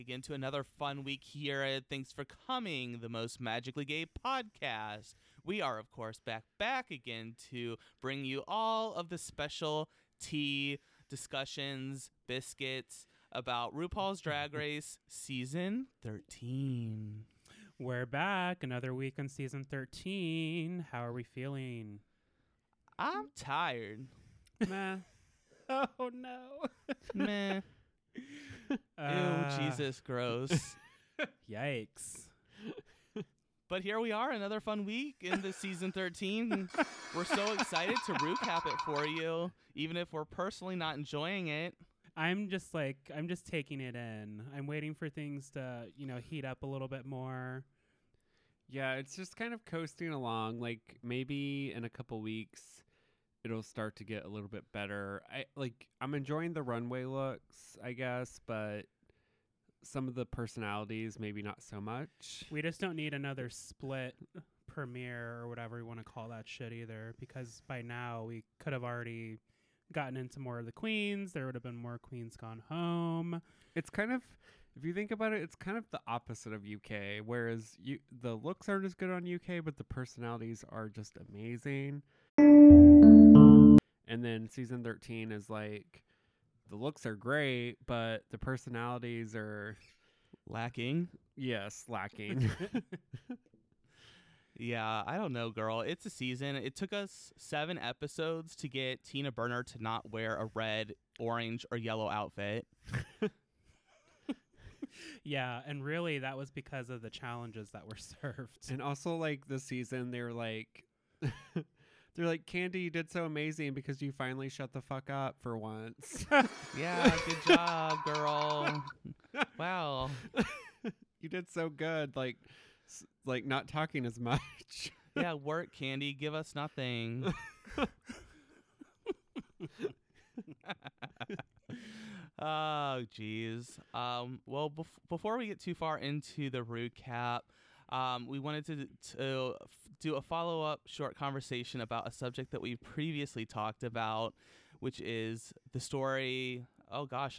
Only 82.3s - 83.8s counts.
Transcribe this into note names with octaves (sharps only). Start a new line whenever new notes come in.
D4
E2
A3
D3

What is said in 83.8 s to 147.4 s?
And then season 13 is like the looks are great, but the personalities are Lacking. yes, lacking. Yeah, I don't know, girl. It's a season. It took us seven episodes to get Tina Burner to not wear a red, orange, or yellow outfit. Yeah, and really that was because of the challenges that were served. and also like this season they're like they're like Kandy you did so amazing because you finally shut the fuck up for once. Yeah, good job, girl. Wow. you did so good like s- like not talking as much. Yeah, work, Kandy. Give us nothing. oh, geez. Um, well, bef- before we get too far into the recap, um, we wanted to, to f- do a follow up short conversation about a subject that we previously talked about, which is the story. Oh gosh,